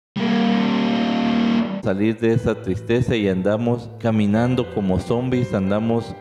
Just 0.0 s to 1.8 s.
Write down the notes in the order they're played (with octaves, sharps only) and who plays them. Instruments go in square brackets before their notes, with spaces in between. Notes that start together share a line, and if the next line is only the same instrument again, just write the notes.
[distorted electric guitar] G3 A#3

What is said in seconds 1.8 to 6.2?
salir de esa tristeza y andamos caminando como zombies, andamos